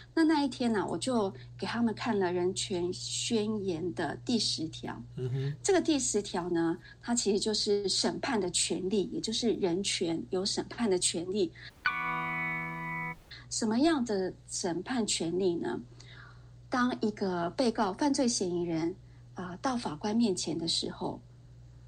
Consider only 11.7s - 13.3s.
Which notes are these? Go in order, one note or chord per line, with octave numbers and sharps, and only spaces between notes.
E3 B3 C#6 D6 F#6